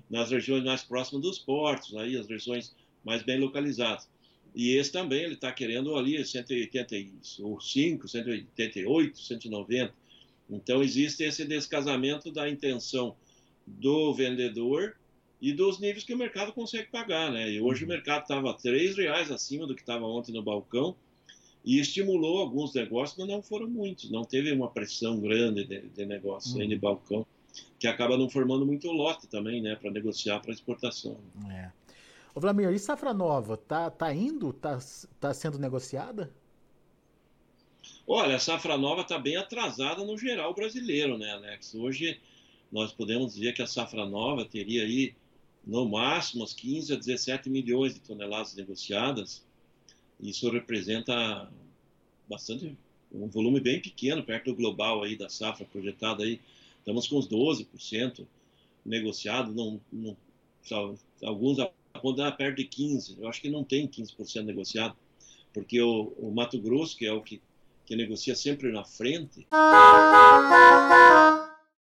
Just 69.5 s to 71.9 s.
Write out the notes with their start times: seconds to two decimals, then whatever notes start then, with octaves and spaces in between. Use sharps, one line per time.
69.53 D#4
69.72 G#4 B4
69.92 D#4
70.11 G#4 B4
70.30 C#4
70.50 F4 B4
70.70 C#4
70.89 F4 B4
71.09 D#4